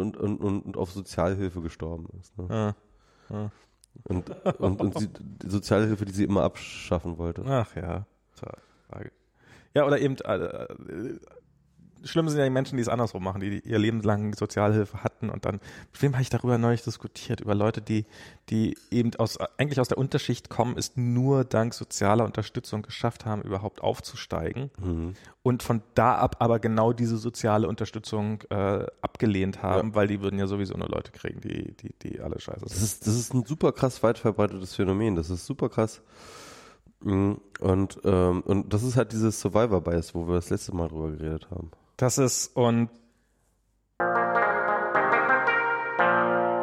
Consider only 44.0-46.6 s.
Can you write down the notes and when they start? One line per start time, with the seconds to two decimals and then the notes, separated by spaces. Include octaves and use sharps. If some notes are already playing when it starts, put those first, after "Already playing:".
Already playing: A#2 F3
44.15 A#3
44.35 A#3
44.42 G#3
44.68 G#3
44.95 C3 D#3 G#3
45.12 A#3
45.29 C4
45.47 A#4
45.99 A#2 F3